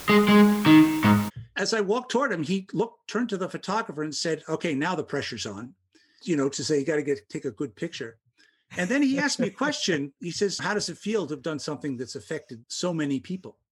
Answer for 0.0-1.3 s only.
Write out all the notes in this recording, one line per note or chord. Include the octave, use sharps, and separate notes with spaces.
G#3
G#3
D#3
G#2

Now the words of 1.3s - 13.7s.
as I walked toward him, he looked, turned to the photographer and said, Okay, now the pressure's on, you know, to say you got to get take a good picture. And then he asked me a question. He says, How does it feel to have done something that's affected so many people?